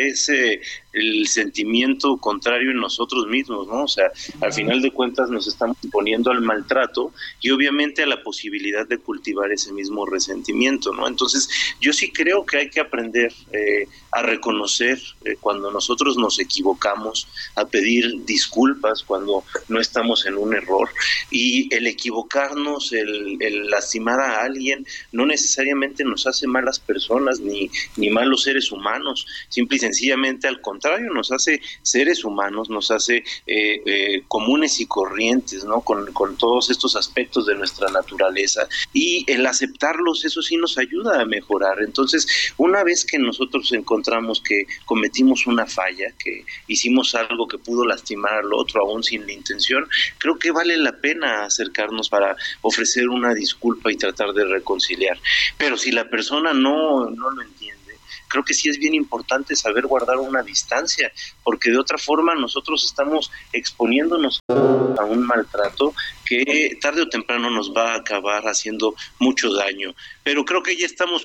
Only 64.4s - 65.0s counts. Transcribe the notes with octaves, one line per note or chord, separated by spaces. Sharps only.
B2
C#3
C3